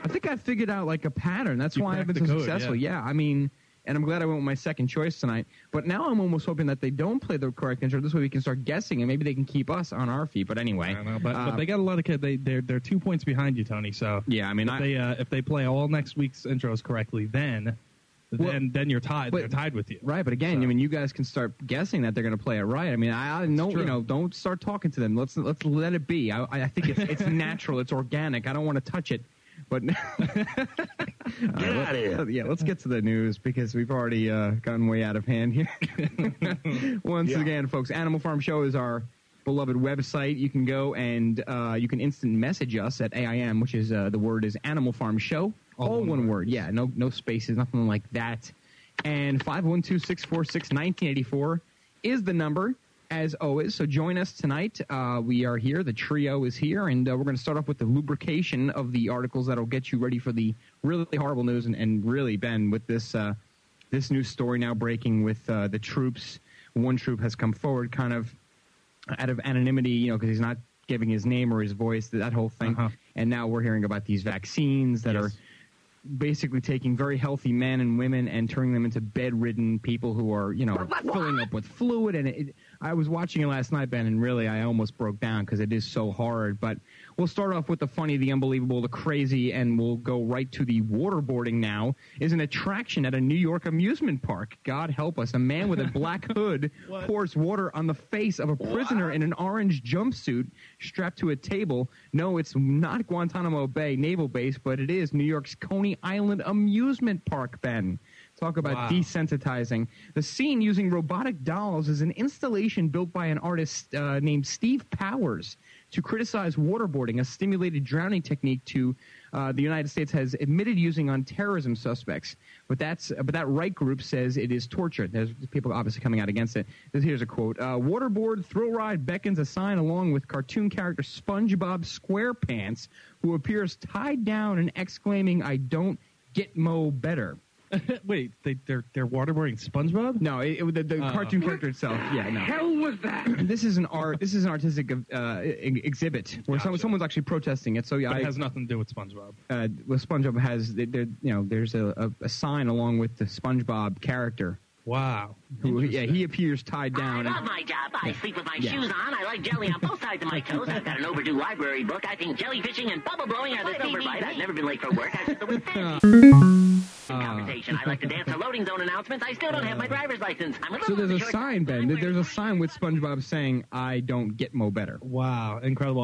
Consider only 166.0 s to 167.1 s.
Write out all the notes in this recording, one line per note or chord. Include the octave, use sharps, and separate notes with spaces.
G#3
A#3
C#4
C#3
F#3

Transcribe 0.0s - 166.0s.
I think I figured out like a pattern. That's You why I've been so code, successful. yeah. Yeah. I mean, and I'm glad I went with my second choice tonight. But now I'm almost hoping that they don't play the correct intro. This way we can start guessing, and maybe they can keep us on our feet. But anyway, I don't know, but, uh, but they got a lot of kids. They they're they're two points behind you, Tony. So yeah. I mean, if I, they uh, if they play all next week's intros correctly, then Well, then then you're tied. but- They're tied with you. Right, but again, So- I mean, you guys can start guessing that they're going to play it right. I mean, I, I know, true. you know, don't start talking to them. Let's let's let it be. I, I think it's it's natural, it's organic. I don't want to touch it. But Get out of here. yeah, let's get to the news because we've already uh, gotten way out of hand here. Once Yeah. again, folks, Animal Farm Show is our beloved website. You can go and uh, you can instant message us at AIM, which is uh, the word is Animal Farm Show. All All, one one word. word. Yeah, no no spaces, nothing like that. And 512-646-1984 is the number, as always. So join us tonight. Uh, we are here. The trio is here, and uh, we're going to start off with the lubrication of the articles that'll get you ready for the really horrible news. And, and really, Ben, with this uh, this new story now breaking with uh, the troops, one troop has come forward, kind of out of anonymity, you know, because he's not giving his name or his voice, that whole thing. Uh-huh. And now we're hearing about these vaccines that Yes. are basically taking very healthy men and women and turning them into bedridden people who are, you know, filling up with fluid. And it, I was watching it last night, Ben, and really I almost broke down because it is so hard. But we'll start off with the funny, the unbelievable, the crazy, and we'll go right to the waterboarding now. Is an attraction at a New York amusement park. God help us. A man with a black hood pours water on the face of a prisoner in an orange jumpsuit strapped to a table. No, it's not Guantanamo Bay Naval Base, but it is New York's Coney Island Amusement Park, Ben. Talk about Wow. desensitizing. The scene using robotic dolls is an installation built by an artist uh, named Steve Powers to criticize waterboarding, a stimulated drowning technique to uh, the United States has admitted using on terrorism suspects. But that's but that right group says it is torture. There's people obviously coming out against it. Here's a quote: uh, "Waterboard thrill ride beckons a sign along with cartoon character SpongeBob SquarePants, who appears tied down and exclaiming, "I don't get mo better." Wait, they, they're they're waterboarding SpongeBob? No, it, it- the, the Oh. cartoon character itself. Yeah, no. Hell was that? This is an art. This is an artistic uh, e- exhibit where someone, Gotcha. someone's actually protesting it. So yeah, But it I, has nothing to do with SpongeBob. uh, well, SpongeBob has there, there- you know there's a, a, a sign along with the SpongeBob character Wow. Who yeah he appears tied down. I love my job. I sleep with my Yeah. shoes on. I like jelly on both sides of my toes. I've got an overdue library book. I think jellyfishing and bubble blowing are the silver bite. I've never been late for work. I sit with fancy in